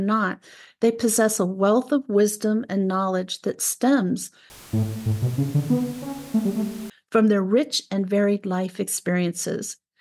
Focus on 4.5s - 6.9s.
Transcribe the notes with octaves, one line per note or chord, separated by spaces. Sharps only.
A2
A2
B2
C#3
D3
B3
C#4
A3
G3
A3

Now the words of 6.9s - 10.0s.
from their rich and varied life experiences.